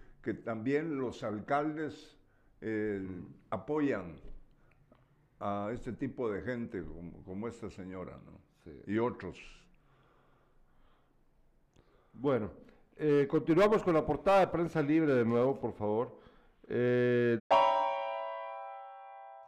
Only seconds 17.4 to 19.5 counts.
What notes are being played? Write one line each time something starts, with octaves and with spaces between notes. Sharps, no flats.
C#5 E5 G5 A#5 B5 C#6